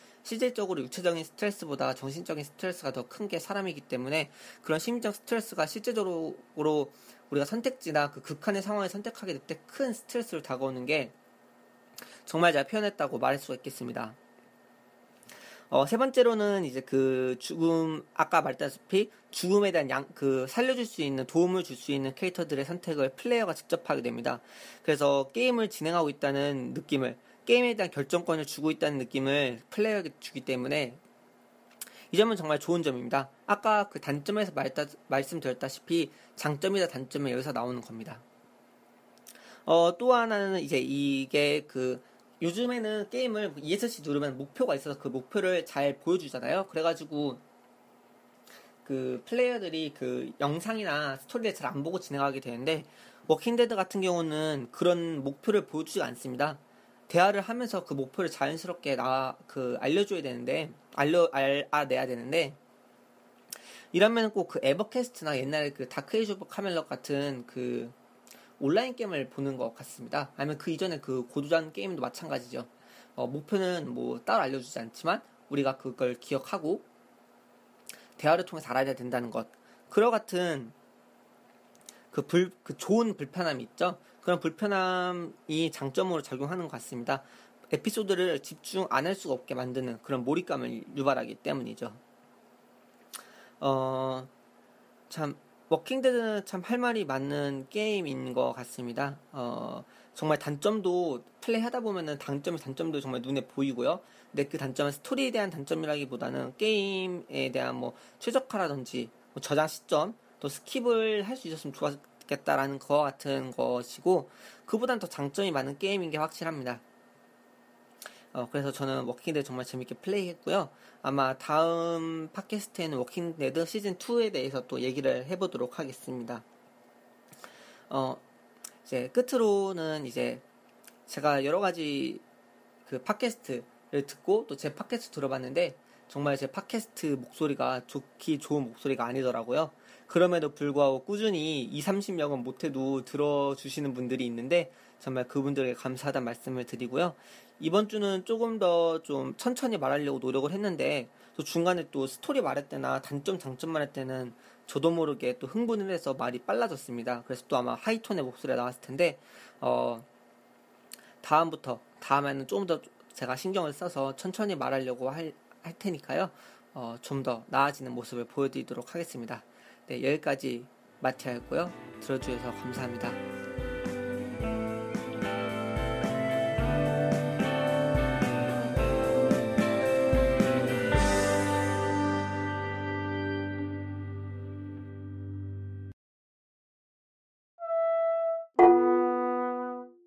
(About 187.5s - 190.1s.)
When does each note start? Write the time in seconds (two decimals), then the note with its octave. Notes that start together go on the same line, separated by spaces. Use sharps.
187.61 E5
188.59 B3 F4 A4 F#5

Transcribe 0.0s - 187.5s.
실질적으로 육체적인 스트레스보다 정신적인 스트레스가 더 큰 게 사람이기 때문에 그런 심리적 스트레스가 실제적으로 우리가 선택지나 그 극한의 상황을 선택하게 될 때 큰 스트레스로 다가오는 게 정말 잘 표현했다고 말할 수가 있겠습니다. 어, 세 번째로는 이제 그 죽음, 아까 말했다시피 죽음에 대한 양, 그 살려줄 수 있는, 도움을 줄 수 있는 캐릭터들의 선택을 플레이어가 직접 하게 됩니다. 그래서 게임을 진행하고 있다는 느낌을, 게임에 대한 결정권을 주고 있다는 느낌을 플레이어에게 주기 때문에 이 점은 정말 좋은 점입니다. 아까 그 단점에서 말다, 말씀드렸다시피 장점이다 단점이 여기서 나오는 겁니다. 어, 또 하나는 이제 이게 그 요즘에는 게임을 ESC 누르면 목표가 있어서 그 목표를 잘 보여주잖아요. 그래가지고 그 플레이어들이 그 영상이나 스토리를 잘 안 보고 진행하게 되는데 워킹데드 같은 경우는 그런 목표를 보여주지 않습니다. 대화를 하면서 그 목표를 자연스럽게 나 그 알려줘야 되는데 알려 알아내야 되는데 이러면 꼭 그 에버퀘스트나 옛날에 그 다크 에이지 오브 카멜롯 같은 그 온라인 게임을 보는 것 같습니다. 아니면 그 이전에 그 고전 게임도 마찬가지죠. 어, 목표는 뭐 따로 알려주지 않지만 우리가 그걸 기억하고 대화를 통해서 알아야 된다는 것. 그와 같은 그 불, 그 좋은 불편함이 있죠. 그런 불편함이 장점으로 작용하는 것 같습니다. 에피소드를 집중 안 할 수가 없게 만드는 그런 몰입감을 유발하기 때문이죠. 어, 참, 워킹데드는 참 할 말이 많은 게임인 것 같습니다. 어, 정말 단점도 플레이 하다 보면은 단점이 단점도 정말 눈에 보이고요. 근데 그 단점은 스토리에 대한 단점이라기보다는 게임에 대한 뭐 최적화라든지 뭐 저장 시점 또 skip을 할 수 있었으면 좋았, 좋겠다라는 거 같은 것이고 그보단 더 장점이 많은 게임인 게 확실합니다. 어, 그래서 저는 워킹데드 정말 재밌게 플레이했고요. 아마 다음 팟캐스트에는 워킹데드 시즌 2에 대해서 또 얘기를 해보도록 하겠습니다. 어, 이제 끝으로는 이제 제가 여러 가지 그 팟캐스트를 듣고 또 제 팟캐스트 들어봤는데 정말 제 팟캐스트 목소리가 좋기 좋은 목소리가 아니더라고요. 그럼에도 불구하고 꾸준히 2, 30명은 못해도 들어주시는 분들이 있는데 정말 그분들에게 감사하다는 말씀을 드리고요. 이번 주는 조금 더 좀 천천히 말하려고 노력을 했는데 또 중간에 또 스토리 말할 때나 단점 장점 말할 때는 저도 모르게 또 흥분을 해서 말이 빨라졌습니다. 그래서 또 아마 하이톤의 목소리가 나왔을 텐데 어 다음부터 다음에는 조금 더 제가 신경을 써서 천천히 말하려고 할, 할 테니까요. 어, 좀 더 나아지는 모습을 보여드리도록 하겠습니다. 네, 여기까지 마티아였고요. 들어주셔서 감사합니다.